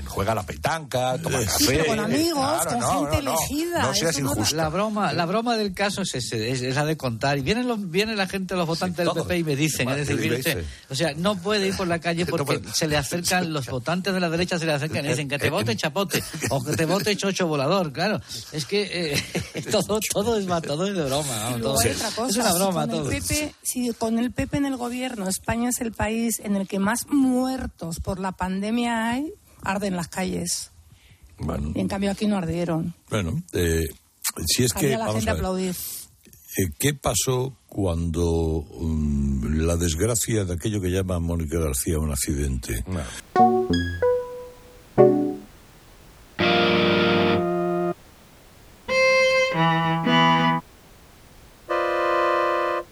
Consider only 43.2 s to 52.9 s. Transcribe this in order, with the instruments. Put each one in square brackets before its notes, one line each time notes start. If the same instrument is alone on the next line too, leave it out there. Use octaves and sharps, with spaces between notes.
[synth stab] A#2 F#4
F2 G#6
B4
C3 G#3 D4 F#4
[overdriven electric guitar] G2 A#3 [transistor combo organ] F3 F4 D#5
[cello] C5
E3
E3 B3
[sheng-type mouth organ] F4 B4 C5 D5 D#5